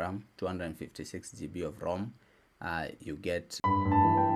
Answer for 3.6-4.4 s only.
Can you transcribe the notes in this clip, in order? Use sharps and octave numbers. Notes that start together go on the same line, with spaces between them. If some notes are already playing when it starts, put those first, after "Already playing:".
G2 B5
G2
A5
E3
G5